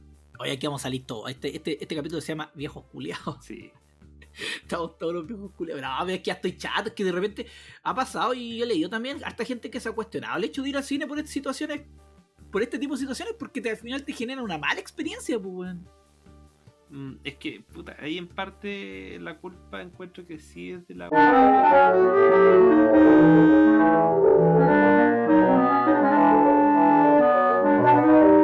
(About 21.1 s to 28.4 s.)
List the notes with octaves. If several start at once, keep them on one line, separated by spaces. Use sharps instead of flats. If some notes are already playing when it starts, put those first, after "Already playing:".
D#3 D4
B3
C4
G#3
C4
F#2
D4
F#3 C#4
A2 F#4
B3
G4
A2
F#3 G4
A2
F#4
A#3
A2 D#4
C3 D#4
D2
E3
D2
C#3
A3
E3
E2
C3
D2
E3
D2 C#4
G3 D4
A#2
A#3
A#2
F#3 D#4
B2 C4
B3
B2 C#4
C#3 D#4
D4
G#3 C#4
D4
E3
D2
C#3
G#3
E3
E2
D3
B3
F#3
F#2
G#3 D4
B2 D4
B3
D#4
B2
G3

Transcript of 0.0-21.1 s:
Hoy aquí vamos a salir todos. Este, este, este capítulo se llama Viejos Culeados. Sí. Estamos todos los viejos culeados. No, es que ya estoy chato. Es que de repente ha pasado y yo he leído también hasta gente que se ha cuestionado el hecho de ir al cine por estas situaciones. Por este tipo de situaciones, porque te- al final te genera una mala experiencia, pues, weón. Mm, Es que, puta, ahí en parte la culpa encuentro que sí es de la